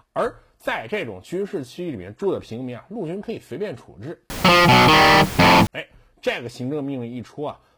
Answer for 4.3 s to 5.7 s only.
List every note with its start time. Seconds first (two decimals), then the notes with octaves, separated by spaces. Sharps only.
4.45 F3 F#3
4.68 B2 F#3
4.88 D#3 G3
5.39 F2 A2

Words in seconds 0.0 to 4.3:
而在这种军事区域里面住的平民啊，陆军可以随便处置。